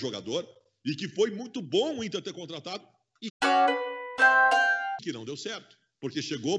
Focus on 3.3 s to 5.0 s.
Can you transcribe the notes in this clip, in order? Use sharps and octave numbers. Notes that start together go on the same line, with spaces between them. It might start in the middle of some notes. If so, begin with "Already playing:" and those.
C#4 F#4 C#5 D6
B4
C4 C5 E5 G5
F5 G5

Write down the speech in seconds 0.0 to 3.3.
jogador. E que foi muito bom o Inter ter contratado e